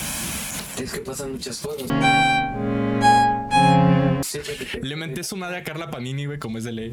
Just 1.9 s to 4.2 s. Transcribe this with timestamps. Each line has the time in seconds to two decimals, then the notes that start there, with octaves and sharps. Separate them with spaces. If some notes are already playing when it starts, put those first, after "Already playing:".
Already playing: C3 D#3 A#3 C#4
2.02 G5
2.52 A#2 G#3 C#4
3.01 G#5
3.51 F2 C#3 F3 C4 G#5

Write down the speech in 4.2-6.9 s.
Siempre que te- Le menté su madre a Carla Panini, güey, como es de ley.